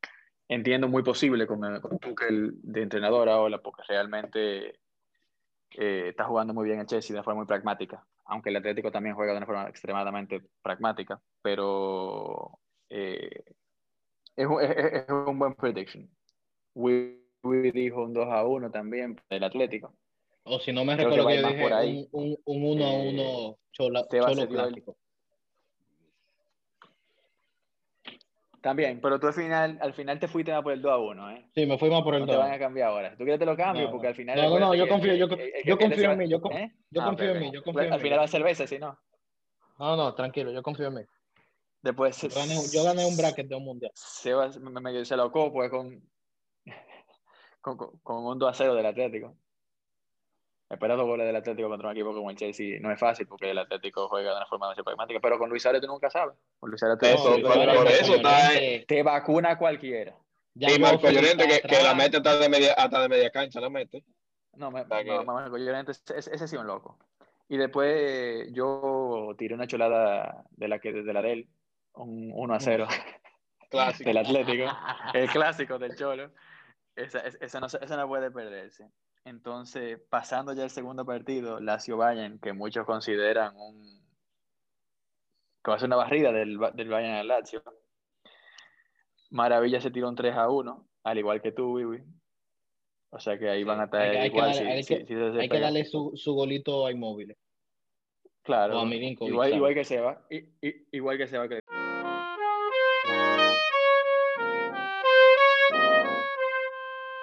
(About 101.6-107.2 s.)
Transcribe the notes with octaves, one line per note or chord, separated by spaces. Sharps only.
C#2 C#3 F3 A#3 A#4
F4
G#4
C5
A#2 G#3 D#4 C#5
D#5
C#5
C#5
C#2 C3 F3 A#3 C#4 A#4
G4
C5
C#5
C#2 C3 G3 A#3 D#5
C#5
C5
C5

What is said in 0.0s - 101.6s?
Entiendo muy posible con, el- con Tuchel de entrenador ahora, porque realmente eh, está jugando muy bien el Chelsea de una forma muy pragmática, aunque el Atlético también juega de una forma extremadamente pragmática, pero eh, es, un- es- es- es un buen prediction. Wii Wii dijo un 2 a 1 también del Atlético. O si no me Creo recuerdo que a ir yo más dije por ahí. un, un, un uno a Eh, uno chola- Tebas cholo se dio el- También, pero tú al final, al final te fuiste más por el 2 a 1, ¿eh? Sí, me fui más por el No te 2. van a cambiar ahora. ¿Tú quieres te lo cambio? No, Porque al final. No, no, yo confío, yo- yo confío en mí, yo ¿eh? yo Ah, confío en mí, yo confío en Al mí. final va a ser cerveza, si no. No, no, tranquilo, yo confío en mí. Después. Yo gané, yo gané un bracket de un mundial. Sebas me, me- se lo pues con, con, con- con un 2 a 0 del Atlético. Esperar dos goles del Atlético contra un equipo como el Chelsea no es fácil porque el Atlético juega de una forma demasiado pragmática. Pero con Luis Suárez tú nunca sabes. Con Luis Eso, por- eso está- Llorente, te vacuna cualquiera. ya y Marco Llorente, que, que la mete hasta de media, hasta de media cancha, la mete. No, me, no, Marco Llorente, ese, ese sí es un loco. Y después eh, yo tiré una cholada de la que de la de él, un 1 a 0 Clásico. del Atlético, el clásico del Cholo. Esa, es- esa, no, esa no puede perderse. Entonces, pasando ya al segundo partido, Lazio Bayern, que muchos consideran un que va a ser una barrida del, del Bayern al Lazio. Maravilla se tiró un 3 a 1, al igual que tú, Wiwi. O sea que ahí van a estar Hay hay que igual. darle- si- hay que- si se Hay que despegan. darle su, su golito a Inmóvil. Claro, O a Milinkovic, igual, igual que Seba, i- i- igual que Seba que le